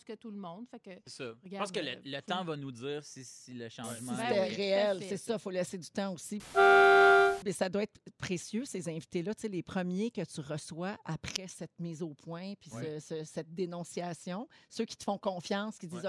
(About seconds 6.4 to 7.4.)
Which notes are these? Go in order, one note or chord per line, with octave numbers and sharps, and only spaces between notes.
G4 F5 G5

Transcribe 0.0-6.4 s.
que tout le monde. Fait que, C'est ça. Je pense que le, euh, le faut- temps va nous dire si, si le changement. Ben C'était oui, réel, c'est ça, il faut laisser du temps aussi.